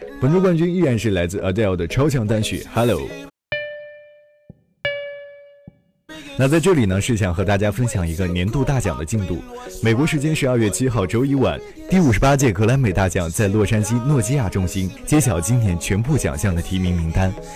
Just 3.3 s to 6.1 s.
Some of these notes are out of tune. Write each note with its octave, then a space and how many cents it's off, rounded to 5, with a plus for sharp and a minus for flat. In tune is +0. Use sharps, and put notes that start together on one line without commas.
D5 +15
D5 -45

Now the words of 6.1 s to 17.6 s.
那在这里呢，是想和大家分享一个年度大奖的进度。美国时间十二月七号周一晚，第五十八届格莱美大奖在洛杉矶诺基亚中心揭晓今年全部奖项的提名名单。